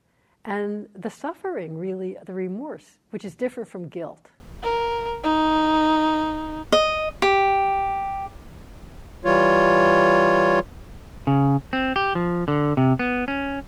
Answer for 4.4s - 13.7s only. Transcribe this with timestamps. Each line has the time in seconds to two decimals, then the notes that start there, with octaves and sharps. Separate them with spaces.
4.63 A#4
5.23 D#4
6.72 D#5
7.22 G4
9.25 E3 G3 F4 C#5
11.27 C#3
11.73 C4
11.96 G4
12.15 F3
12.48 D3
12.77 C3
12.99 B3
13.28 C#4